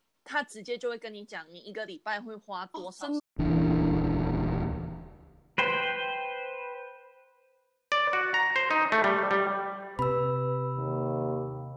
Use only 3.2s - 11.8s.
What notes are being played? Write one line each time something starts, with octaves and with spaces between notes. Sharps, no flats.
D#1 C#2 E3 D4
B4 C5 G5
D5
F#4
A#5
C5
D#4
A3
G3
G3
C3 B4 B5 E6
D#2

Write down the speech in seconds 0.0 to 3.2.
他直接就会跟你讲，你一个礼拜会花多少时间？